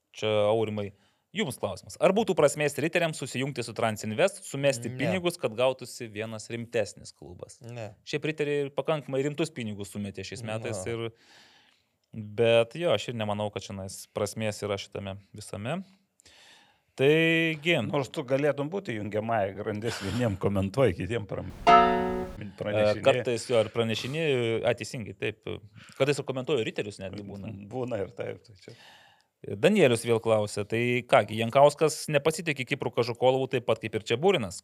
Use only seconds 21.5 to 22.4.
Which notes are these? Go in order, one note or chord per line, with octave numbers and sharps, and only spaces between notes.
F#3 B3 A4 F5 A#5